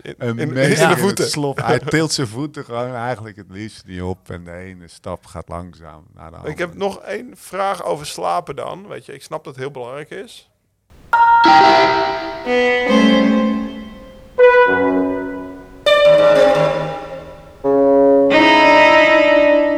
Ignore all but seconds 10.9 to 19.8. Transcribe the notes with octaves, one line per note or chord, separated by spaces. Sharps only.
A#5 F6
E4 G5
E4 G4
B3
G3 A3 C#4 C5
B4
F#2
D5
D#2
G#2
C4
D#2
C#3
D#4 E4
D4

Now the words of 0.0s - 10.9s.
In, de voeten. slof. Hij tilt zijn voeten gewoon eigenlijk het liefst niet op en de ene stap gaat langzaam naar de andere. Ik heb nog één vraag over slapen dan. Weet je, ik snap dat het heel belangrijk is.